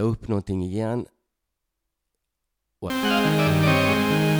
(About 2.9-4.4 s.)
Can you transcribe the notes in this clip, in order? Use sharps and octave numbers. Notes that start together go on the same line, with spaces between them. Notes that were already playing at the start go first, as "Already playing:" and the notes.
Already playing: C4
G#3 F#5
D#5 F5
D#3
D5 E5
G2
D5
C4 C#5 D#5
G#3
D#3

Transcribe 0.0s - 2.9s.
upp någonting igen och